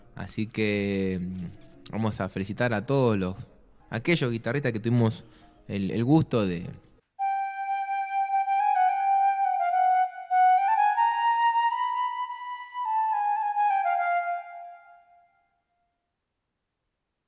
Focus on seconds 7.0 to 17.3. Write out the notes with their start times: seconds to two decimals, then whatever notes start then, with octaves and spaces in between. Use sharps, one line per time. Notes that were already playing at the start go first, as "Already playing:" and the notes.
7.19 G5
8.32 G5
8.46 G5
8.60 G#5
8.75 F#5
8.89 G5
9.45 F#5
9.58 F5
9.71 F#5
10.30 F#5
10.58 G5
10.68 A5
10.77 G#5
10.96 A#5
11.71 B5
12.28 B5
12.85 A5
13.13 G#5
13.36 A5
13.42 G#5
13.55 G#5
13.70 G5
13.84 F5
13.98 F5